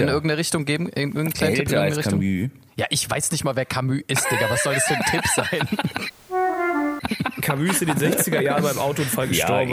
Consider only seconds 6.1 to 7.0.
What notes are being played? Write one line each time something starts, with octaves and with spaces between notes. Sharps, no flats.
F#4
E4
F4
D4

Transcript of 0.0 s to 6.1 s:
in irgendeine Richtung geben? In irgendeinen kleinen Tipp in Älter als irgendeine Richtung? Camus. Ja, ich weiß nicht mal, wer Camus ist, Digga. Was soll das für ein Tipp sein?